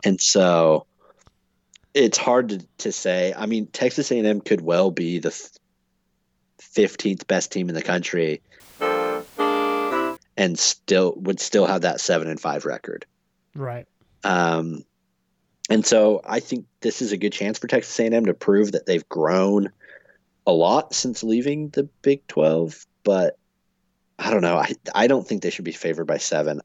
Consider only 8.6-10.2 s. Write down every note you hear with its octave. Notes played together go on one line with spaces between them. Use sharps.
F3 G3 A#3 D4 A4
G#3 A#3 D4
C3 D4 E4